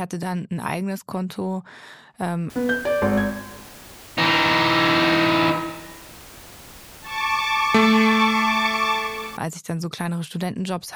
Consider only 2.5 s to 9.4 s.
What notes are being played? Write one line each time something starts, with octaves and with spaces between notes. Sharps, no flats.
B3
G6
D5
G#1
G#6
E3 D#4
A5 C#6 D6
A3